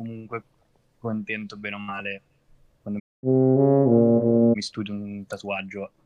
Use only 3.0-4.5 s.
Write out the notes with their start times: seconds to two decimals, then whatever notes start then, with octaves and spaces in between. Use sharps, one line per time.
3.25 C3
3.56 C#3
3.88 A#2
4.20 A#2